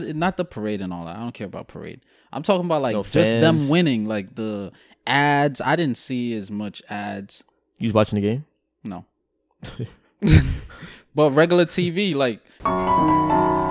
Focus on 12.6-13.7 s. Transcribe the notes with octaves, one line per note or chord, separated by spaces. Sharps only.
F#2 C#6
B5
D#3
B5
F#2 A5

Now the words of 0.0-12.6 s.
not the parade and all that. I don't care about parade. I'm talking about like no just them winning, like the ads. I didn't see as much ads. you was watching the game. No. but regular TV, like